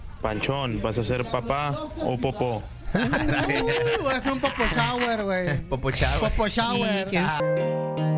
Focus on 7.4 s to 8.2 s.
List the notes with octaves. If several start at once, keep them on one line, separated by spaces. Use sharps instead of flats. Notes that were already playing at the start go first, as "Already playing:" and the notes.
Already playing: D#3 C5
G3 A#3
D#3